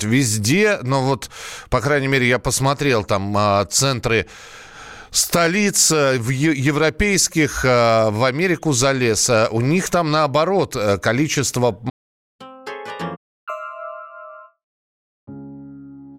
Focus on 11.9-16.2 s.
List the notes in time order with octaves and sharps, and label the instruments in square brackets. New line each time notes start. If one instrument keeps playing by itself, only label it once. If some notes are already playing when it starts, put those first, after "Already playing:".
[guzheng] C4
G#4 A4 C5 C#5 E5 G#5
B4 C5 D5 D#5 G#5 A#5
F2 E3 A#3 C#4 C5
[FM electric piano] D#5 E5 C6 D6 E6 F6
[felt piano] C#2 C#3